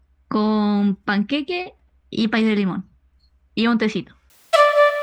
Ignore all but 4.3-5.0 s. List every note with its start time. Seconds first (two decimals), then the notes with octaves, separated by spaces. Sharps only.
4.53 E5
4.57 D5
4.76 D5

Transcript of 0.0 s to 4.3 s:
con panqueque y pay de limón. Y un tecito.